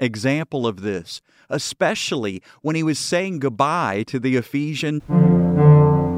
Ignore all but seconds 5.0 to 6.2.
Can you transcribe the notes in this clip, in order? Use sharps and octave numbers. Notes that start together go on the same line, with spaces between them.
F2 D3 F3
D3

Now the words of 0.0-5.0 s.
example of this, especially when he was saying goodbye to the Ephesian